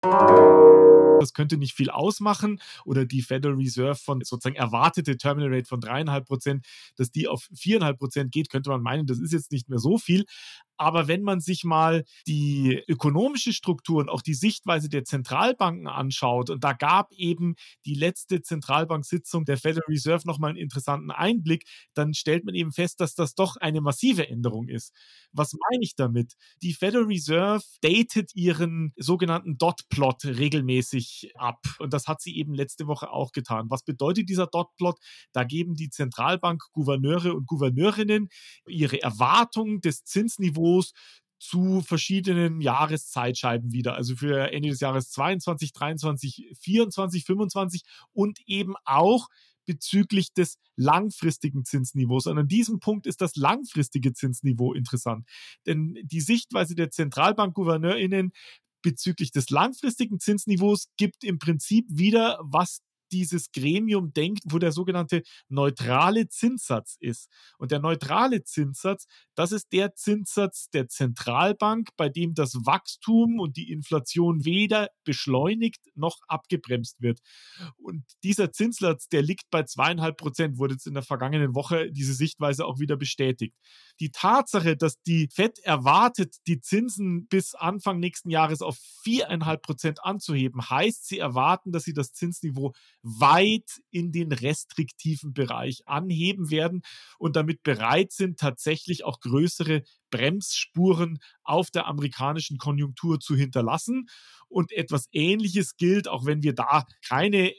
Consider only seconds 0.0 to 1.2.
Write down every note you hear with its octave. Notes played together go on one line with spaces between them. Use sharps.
F#3
G3
G#2
F#2
D#3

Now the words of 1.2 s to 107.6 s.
das könnte nicht viel ausmachen. Oder die Federal Reserve von sozusagen erwartete Terminal Rate von dreieinhalb Prozent, dass die auf viereinhalb Prozent geht, könnte man meinen, das ist jetzt nicht mehr so viel. Aber wenn man sich mal die ökonomische Struktur und auch die Sichtweise der Zentralbanken anschaut, und da gab eben die letzte Zentralbanksitzung der Federal Reserve nochmal einen interessanten Einblick, dann stellt man eben fest, dass das doch eine massive Änderung ist. Was meine ich damit? Die Federal Reserve datet ihren sogenannten Dot-Plot regelmäßig ab. Und das hat sie eben letzte Woche auch getan. Was bedeutet dieser Dot-Plot? Da geben die Zentralbank-Gouverneure und Gouverneurinnen ihre Erwartungen des Zinsniveaus zu verschiedenen Jahreszeitscheiben wieder. Also für Ende des Jahres 22, 23, 24, 25 und eben auch bezüglich des langfristigen Zinsniveaus. Und an diesem Punkt ist das langfristige Zinsniveau interessant. Denn die Sichtweise der Zentralbankgouverneurinnen bezüglich des langfristigen Zinsniveaus gibt im Prinzip wieder, was dieses Gremium denkt, wo der sogenannte neutrale Zinssatz ist. Und der neutrale Zinssatz, das ist der Zinssatz der Zentralbank, bei dem das Wachstum und die Inflation weder beschleunigt noch abgebremst wird. Und dieser Zinssatz, der liegt bei zweieinhalb Prozent, wurde jetzt in der vergangenen Woche diese Sichtweise auch wieder bestätigt. Die Tatsache, dass die FED erwartet, die Zinsen bis Anfang nächsten Jahres auf viereinhalb Prozent anzuheben, heißt, sie erwarten, dass sie das Zinsniveau weit in den restriktiven Bereich anheben werden und damit bereit sind, tatsächlich auch größere Bremsspuren auf der amerikanischen Konjunktur zu hinterlassen. Und etwas Ähnliches gilt, auch wenn wir da keine